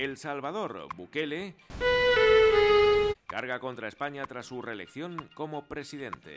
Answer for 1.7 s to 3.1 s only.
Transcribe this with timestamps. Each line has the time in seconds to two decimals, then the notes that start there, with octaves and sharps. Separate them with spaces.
1.82 B4
2.17 A4
2.52 G#4